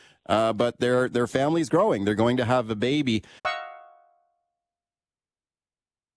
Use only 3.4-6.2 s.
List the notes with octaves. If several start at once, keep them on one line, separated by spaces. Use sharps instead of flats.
D#5 F5 F#5 C#6 E6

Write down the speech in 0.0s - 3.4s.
Uh, but their their family's growing. They're going to have a baby,